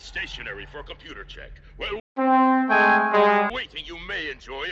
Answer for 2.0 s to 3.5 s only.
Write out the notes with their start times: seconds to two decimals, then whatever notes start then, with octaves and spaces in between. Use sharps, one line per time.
2.18 C4
2.70 G#3 A3 G5 G#5
3.12 G3 G#3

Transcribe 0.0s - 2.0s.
stationary for computer check. While